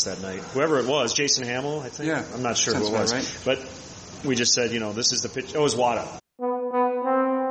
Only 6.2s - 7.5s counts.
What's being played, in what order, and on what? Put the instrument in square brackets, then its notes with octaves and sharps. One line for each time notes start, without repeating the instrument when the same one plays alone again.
[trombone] B3
B3
C4